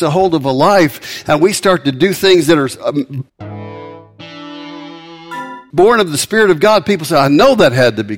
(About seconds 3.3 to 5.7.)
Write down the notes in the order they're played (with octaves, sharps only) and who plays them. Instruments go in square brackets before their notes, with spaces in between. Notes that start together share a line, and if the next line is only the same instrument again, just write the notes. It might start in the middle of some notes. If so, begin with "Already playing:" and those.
[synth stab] G#2 [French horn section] D3 E3
[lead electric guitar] E3 [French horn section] D4
[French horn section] D2 C4 [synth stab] B5 F6 A6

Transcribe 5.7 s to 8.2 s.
born of the Spirit of God, people say, I know that had to be